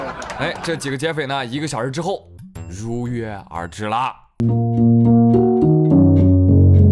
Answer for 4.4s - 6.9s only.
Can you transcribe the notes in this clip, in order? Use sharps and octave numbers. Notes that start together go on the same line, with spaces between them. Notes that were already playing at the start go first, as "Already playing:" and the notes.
Already playing: A#2
A#3
A#2
A#3
F#4
D#3
F#2
F#2
F#1
G#3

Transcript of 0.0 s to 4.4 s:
哎，这几个劫匪呢，一个小时之后如约而至啦，